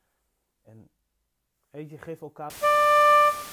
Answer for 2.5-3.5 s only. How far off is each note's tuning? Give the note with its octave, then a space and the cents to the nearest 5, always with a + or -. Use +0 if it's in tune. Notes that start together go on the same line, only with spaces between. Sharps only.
D5 +15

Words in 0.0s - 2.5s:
En weet je, geef elkaar